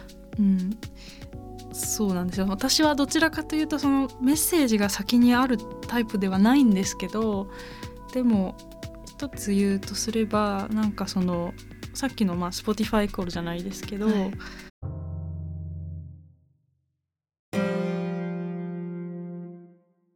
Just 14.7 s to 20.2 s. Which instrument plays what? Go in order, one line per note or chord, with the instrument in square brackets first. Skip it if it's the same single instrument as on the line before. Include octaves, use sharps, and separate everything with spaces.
[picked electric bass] F2 A2 C3 D#3
[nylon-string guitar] F3 G3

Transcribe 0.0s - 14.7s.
うん。そうなんですよ。私はどちらかというとそのメッセージが先にあるタイプではないんですけどでも一つ言うとすればなんかその さっきのまあ Spotify イコールじゃないですけど、はい